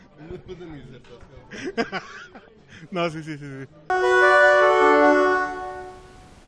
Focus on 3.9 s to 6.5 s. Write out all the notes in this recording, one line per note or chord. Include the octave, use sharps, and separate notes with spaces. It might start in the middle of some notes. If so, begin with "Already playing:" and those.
Already playing: F#4
B4
D5
F#4
A4
D4
F#4